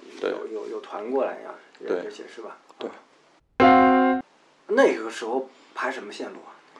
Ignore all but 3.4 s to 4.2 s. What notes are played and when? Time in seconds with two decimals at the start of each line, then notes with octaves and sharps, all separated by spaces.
3.60 C4 F#4 F5